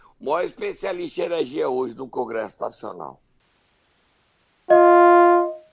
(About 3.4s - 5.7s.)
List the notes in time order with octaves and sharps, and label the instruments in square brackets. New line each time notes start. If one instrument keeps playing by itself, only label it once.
[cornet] F4 [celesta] D#5